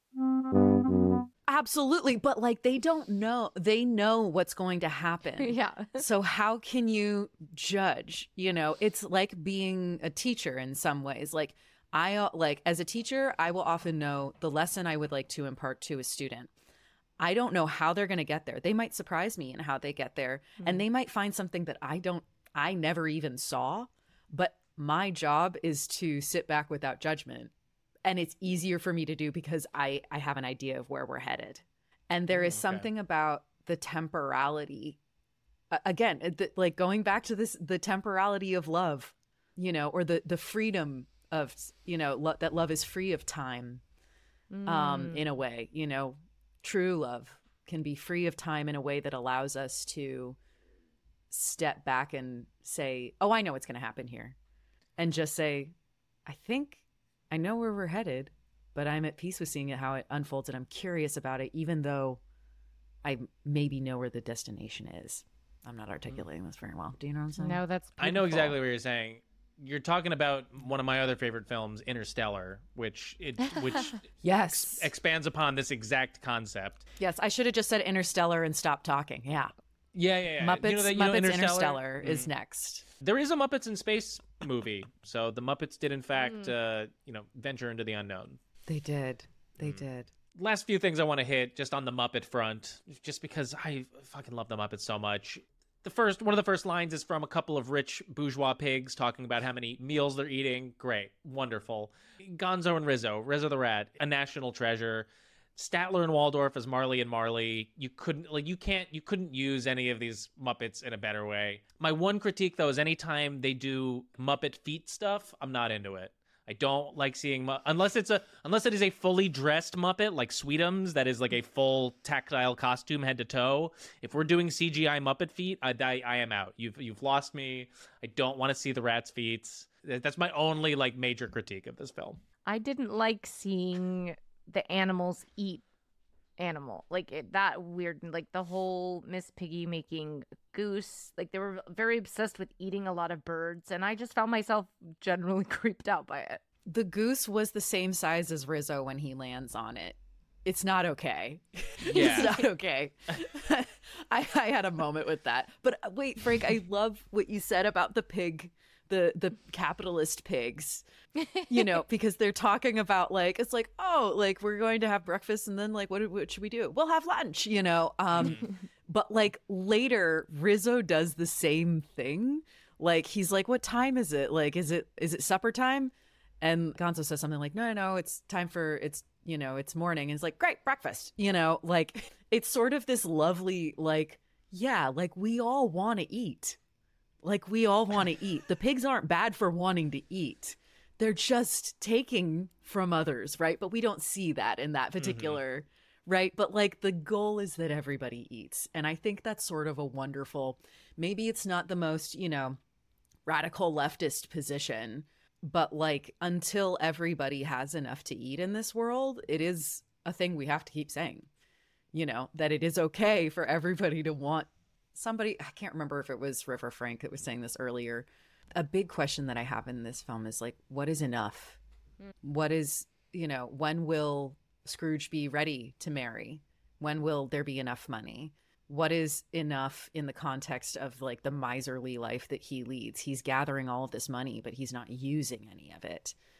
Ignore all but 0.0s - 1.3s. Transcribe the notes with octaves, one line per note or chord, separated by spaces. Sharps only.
C4
C4
G2 B3
C4
F#2 B3
B3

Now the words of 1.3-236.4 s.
Absolutely, but like they don't know. They know what's going to happen. Yeah. So how can you judge? You know, it's like being a teacher in some ways. Like I uh, like as a teacher, I will often know the lesson I would like to impart to a student. I don't know how they're going to get there. They might surprise me in how they get there, and they might find something that I don't I never even saw, but my job is to sit back without judgment and it's easier for me to do because I I have an idea of where we're headed. And there is something about the temporality uh, again, the, like going back to this the temporality of love, you know, or the the freedom of, you know, lo- that love is free of time. Um in a way, you know, true love can be free of time in a way that allows us to step back and say, "Oh, I know what's going to happen here." And just say, "I think I know where we're headed, but I'm at peace with seeing it how it unfolds and I'm curious about it even though I maybe know where the destination is." I'm not mm-hmm. articulating this very well. Do you know what I'm saying? No, that's I know exactly what you're saying. You're talking about one of my other favorite films, Interstellar, which it which Yes. expands upon this exact concept. yes, I should have just said Interstellar and stopped talking. Yeah. Yeah, yeah, yeah. Muppets You know that- you know Muppets Interstellar, is mm-hmm. next. There is a Muppets in Space movie, so the Muppets did in fact, hmm. uh, you know, venture into the unknown. They did. They hmm. did. Last few things I want to hit just on the Muppet front, just because I fucking love the Muppets so much. The first one of the first lines is from a couple of rich bourgeois pigs talking about how many meals they're eating. Great, wonderful. Gonzo and Rizzo, Rizzo the Rat, a national treasure. Statler and Waldorf as Marley and Marley. You couldn't like you can't you couldn't use any of these Muppets in a better way. My one critique though is anytime they do Muppet feet stuff, I'm not into it. I don't like seeing mu- unless it's a unless it is a fully dressed Muppet like Sweetums that is like a full tactile costume head to toe. If we're doing CGI Muppet feet, I, I, I am out. You've you've lost me. I don't want to see the rat's feet. That's my only like major critique of this film. I didn't like seeing the animals eat animal like it, that weird like the whole miss piggy making goose like they were very obsessed with eating a lot of birds and i just found myself generally creeped out by it The goose was the same size as Rizzo when he lands on it. It's not okay. Yeah. it's not okay. I, I had a moment with that. But uh, wait, Frank, I love what you said about the pig, the the capitalist pigs. You know, because they're talking about like it's like, oh, like we're going to have breakfast and then like what what should we do? We'll have lunch, you know. Um but like later Rizzo does the same thing. Like he's like, "What time is it? Like is it is it supper time?" And Gonzo says something like, no, no, no, it's time for, it's, you know, it's morning. And it's like, great, breakfast. You know, like it's sort of this lovely, like, yeah, like we all want to eat. Like we all want to eat. The pigs aren't bad for wanting to eat. They're just taking from others, right? But we don't see that in that particular, mm-hmm. right? But like the goal is that everybody eats. And I think that's sort of a wonderful, maybe it's not the most, you know, radical leftist position but like until everybody has enough to eat in this world it is a thing we have to keep saying you know that it is okay for everybody to want somebody i can't remember if it was river frank that was saying this earlier. A big question that i have in this film is like what is enough? What is you know when will scrooge be ready to marry? When will there be enough money? What is enough in the context of like the miserly life that he leads? He's gathering all of this money but he's not using any of it.